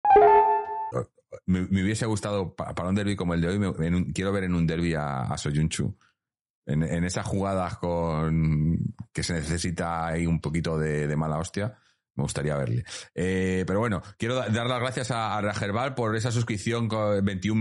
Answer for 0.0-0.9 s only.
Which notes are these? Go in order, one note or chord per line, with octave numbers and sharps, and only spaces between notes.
G#5
G5
G#4
F5
A5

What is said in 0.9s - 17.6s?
me, hubiese gustado para un derby como el de hoy, quiero ver en un derby a, Soyunchu. En, en, esas jugadas con que se necesita ahí un poquito de mala hostia, me gustaría verle. Eh, pero bueno, quiero dar las gracias a, a Rajerbal por esa suscripción con 21